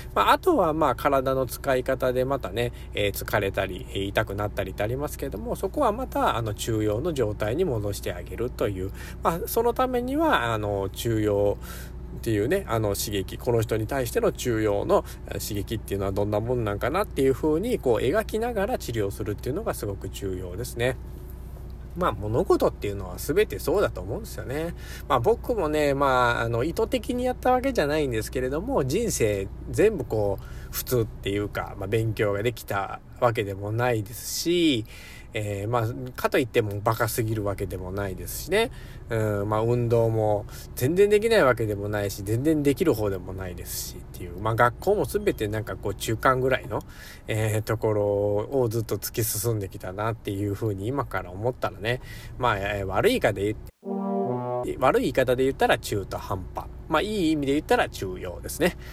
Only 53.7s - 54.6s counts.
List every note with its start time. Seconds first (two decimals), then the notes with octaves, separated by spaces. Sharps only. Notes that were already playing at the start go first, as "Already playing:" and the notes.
53.85 G3 A#3
54.25 B2